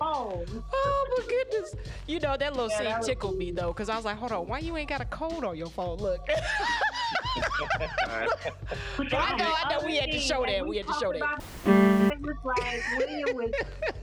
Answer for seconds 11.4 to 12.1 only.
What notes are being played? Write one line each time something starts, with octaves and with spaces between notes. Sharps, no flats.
G3 A3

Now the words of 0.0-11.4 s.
phone? Oh my goodness. You know, that little Yeah, scene tickled me though, because I was like, hold on, why you ain't got a code on your phone? Look. But I know, I know, we had to show that, we had to show that.